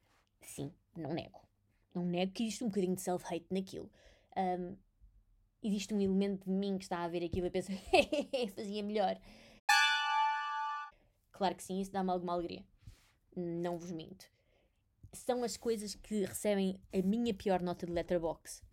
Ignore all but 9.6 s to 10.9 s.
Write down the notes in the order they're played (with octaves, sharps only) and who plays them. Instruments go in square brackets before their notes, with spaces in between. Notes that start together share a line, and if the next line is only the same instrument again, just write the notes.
[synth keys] G#5 A5 D6 F#6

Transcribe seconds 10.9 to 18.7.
Claro que sim, isso dá-me alguma alegria. Não vos minto. São as coisas que recebem a minha pior nota de letterbox.